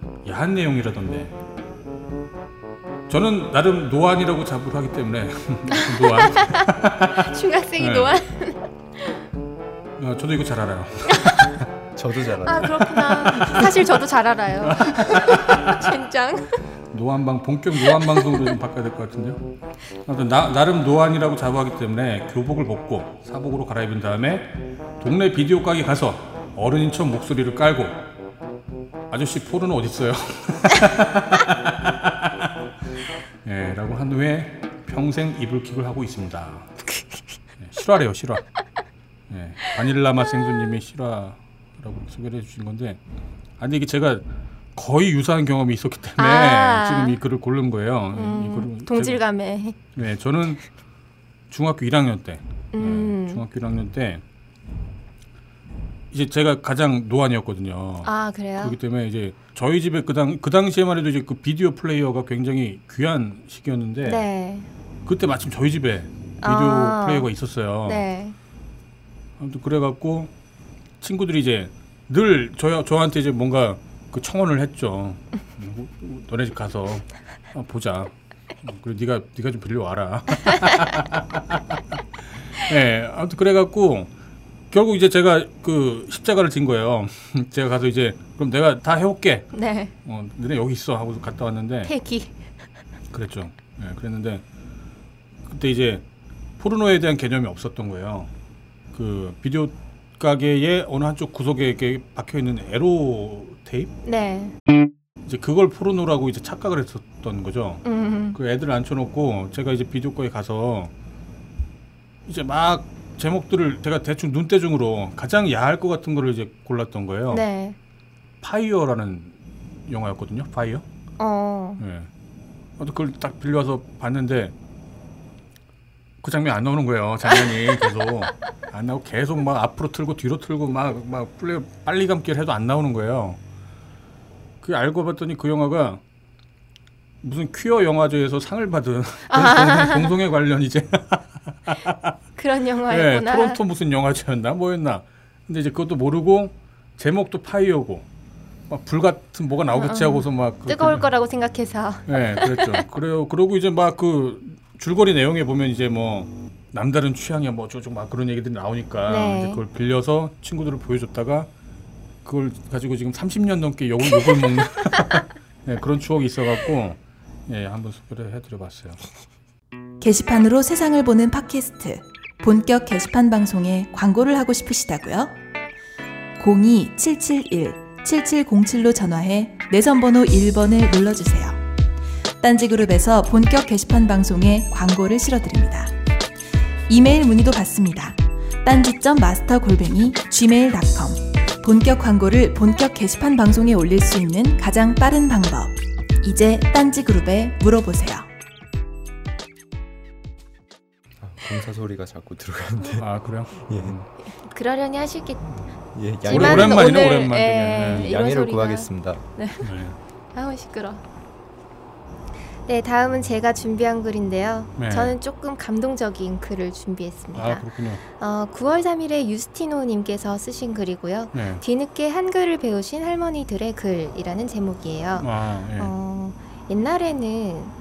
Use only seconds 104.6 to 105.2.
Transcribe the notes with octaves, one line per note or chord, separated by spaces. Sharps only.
D3 D4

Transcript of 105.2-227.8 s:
이제 그걸 포르노라고 이제 착각을 했었던 거죠. 음. 그 애들 앉혀놓고 제가 이제 비디오가에 가서 이제 막 제목들을 제가 대충 눈대중으로 가장 야할 것 같은 거를 이제 골랐던 거예요. 네. Fire라는 영화였거든요. 파이어. 어. 예. 아무튼 그걸 딱 빌려와서 봤는데 그 장면 안 나오는 거예요. 장면이 계속 안 나오고 계속 막 앞으로 틀고 뒤로 틀고 막 막 플레이 빨리 감기를 해도 안 나오는 거예요. 그 알고 봤더니 그 영화가 무슨 퀴어 영화제에서 상을 받은 동- 동성애 관련 이제 그런 예, 영화였구나. 토론토 무슨 영화제였나 뭐였나. 근데 이제 그것도 모르고 제목도 파이어고 막 불 같은 뭐가 나오겠지 하고서 막 그- 뜨거울 거라고 생각해서. 네, 그랬죠. 그래요. 그러고 이제 막 그 줄거리 내용에 보면 이제 뭐 남다른 취향이야 뭐 어쩌고 막 그런 얘기들이 나오니까 네. 이제 그걸 빌려서 친구들을 보여줬다가 그걸 가지고 지금 30년 넘게 욕을 욕을 먹는 네, 그런 추억이 있어갖고 예 한번 소개를 해드려봤어요. 게시판으로 세상을 보는 팟캐스트 본격 게시판 방송에 광고를 하고 싶으시다고요? 02-771-7707로 전화해 내선번호 1번을 눌러주세요. 딴지그룹에서 본격 게시판 방송에 광고를 실어드립니다. 이메일 문의도 받습니다. 딴지점 마스터 골뱅이 gmail.com 본격 광고를 본격 게시판 방송에 올릴 수 있는 가장 빠른 방법. 이제 딴지 그룹에 물어보세요. 아, 공사 소리가 자꾸 들어가는데 아 그래요? 예, 그러려니 하시겠. 예 오랜- 오랜만이네 오늘, 오랜만. 예, 네. 이런 양해를 소리가- 구하겠습니다. 네. 아우 시끄러. 네, 다음은 제가 준비한 글인데요. 네. 저는 조금 감동적인 글을 준비했습니다. 아 그렇군요. 어, 9월 3일에 유스티노님께서 쓰신 글이고요. 네. 뒤늦게 한글을 배우신 할머니들의 글이라는 제목이에요. 아 예. 어, 옛날에는